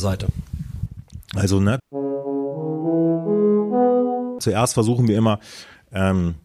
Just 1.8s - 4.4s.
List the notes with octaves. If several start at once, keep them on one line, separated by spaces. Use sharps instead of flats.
C#3
C#3
D#3
E3
G#3
B3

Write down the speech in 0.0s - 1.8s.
Seite? Also ne,